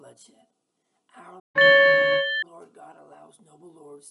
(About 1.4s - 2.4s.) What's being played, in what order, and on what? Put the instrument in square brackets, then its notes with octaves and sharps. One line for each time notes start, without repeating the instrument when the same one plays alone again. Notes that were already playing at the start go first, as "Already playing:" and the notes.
[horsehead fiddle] C#5 [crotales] A6 G7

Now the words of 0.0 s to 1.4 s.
bloodshed. Our